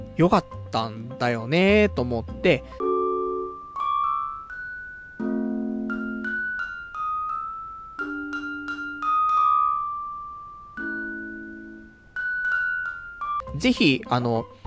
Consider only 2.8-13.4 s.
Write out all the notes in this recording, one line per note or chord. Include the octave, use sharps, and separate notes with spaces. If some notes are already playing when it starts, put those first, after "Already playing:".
Already playing: C#4 F#4 A4 D6
C#6
D6
E6
F#6
A3 C4 F4
F6
F#6
F6
D#6
E6
D4 G4 F6
F6
F6
D#6
D#6
D6
A3 C#4 E4 F#6
F#6
F#6
F6
F6
D6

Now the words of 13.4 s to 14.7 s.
ぜひ、あの、